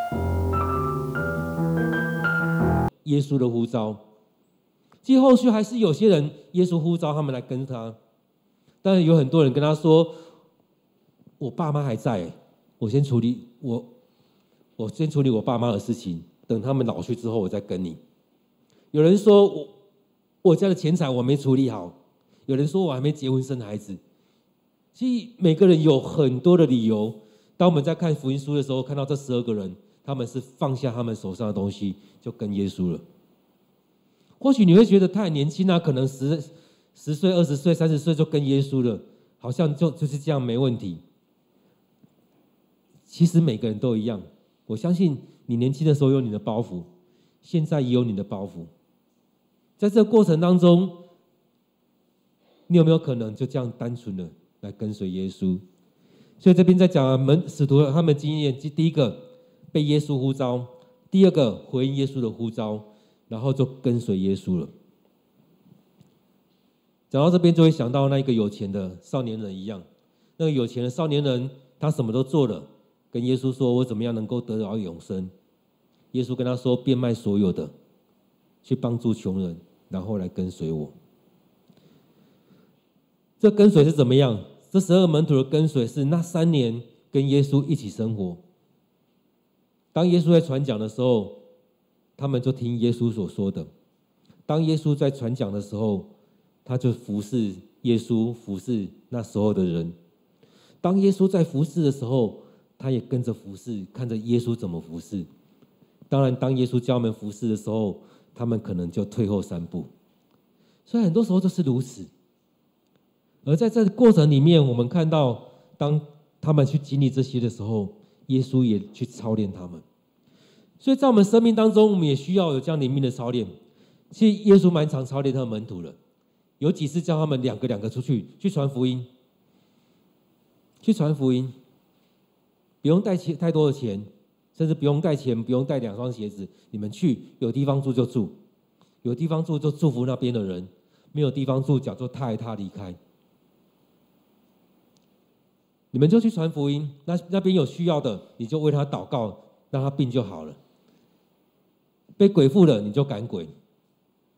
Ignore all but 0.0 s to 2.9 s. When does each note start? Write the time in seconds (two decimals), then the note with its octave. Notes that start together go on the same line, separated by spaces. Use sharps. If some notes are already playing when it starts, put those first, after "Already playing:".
Already playing: F5
0.12 F1
0.32 C3
0.53 C3 E6
0.61 D6
0.69 E6
0.74 D2
0.95 C3
1.15 E2 F6
1.37 E2
1.57 E3
1.77 A#3 G6
1.93 G6
1.98 E3
2.19 E3
2.24 F6
2.40 E3
2.60 E1